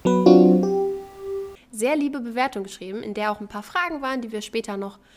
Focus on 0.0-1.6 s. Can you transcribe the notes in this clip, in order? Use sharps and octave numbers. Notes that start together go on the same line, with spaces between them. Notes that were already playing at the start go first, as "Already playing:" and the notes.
F#3 B3 B4
F#3 C4 D4 F4 F#4
G4